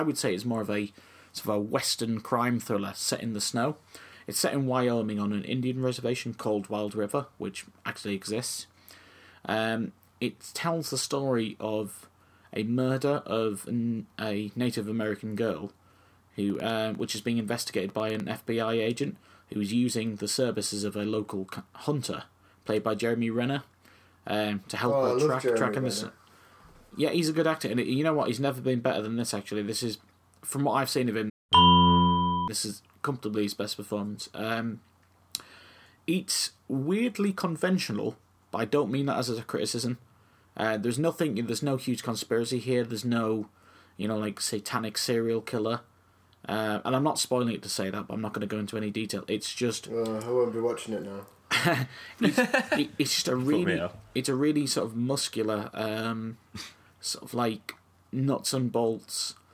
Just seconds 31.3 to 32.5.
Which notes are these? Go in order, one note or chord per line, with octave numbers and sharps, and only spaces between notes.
F2 B5 G7